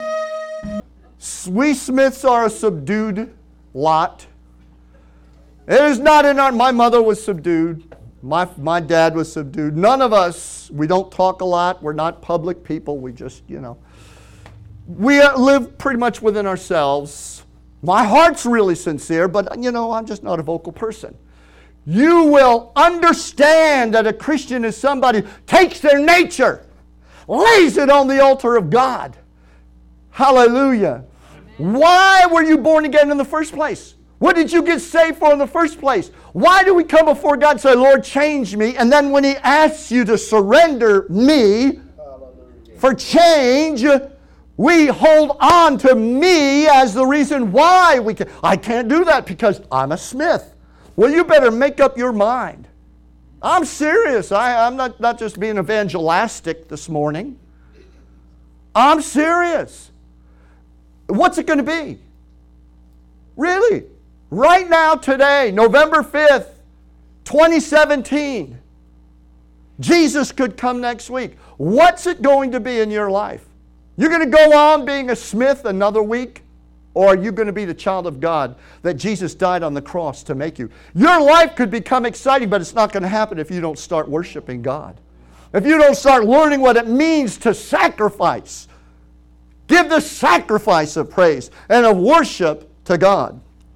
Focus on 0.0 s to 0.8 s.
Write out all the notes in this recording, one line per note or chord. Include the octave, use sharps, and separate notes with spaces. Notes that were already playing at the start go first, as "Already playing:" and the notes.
Already playing: A#3 D#5
G#3 D#5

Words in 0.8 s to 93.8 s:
We Smiths are a subdued Lot. It is not in our, my mother was subdued. My, my dad was subdued. None of us, we don't talk a lot. We're not public people. We just, you know, we uh, live pretty much within ourselves. My heart's really sincere, but, you know, I'm just not a vocal person. You will understand that a Christian is somebody takes their nature, lays it on the altar of God. Hallelujah. Why were you born again in the first place? What did you get saved for in the first place? Why do we come before God and say, Lord, change me? And then when He asks you to surrender me Hallelujah. for change, we hold on to me as the reason why we can. I can't do that because I'm a Smith. Well, you better make up your mind. I'm serious. I, am not, not just being evangelistic this morning. I'm serious. What's it going to be? Really? Right now, today, November 5th, 2017, Jesus could come next week. What's it going to be in your life? You're going to go on being a smith another week? Or are you going to be the child of God that Jesus died on the cross to make you? Your life could become exciting, but it's not going to happen if you don't start worshiping God. If you don't start learning what it means to sacrifice, give the sacrifice of praise and of worship to God.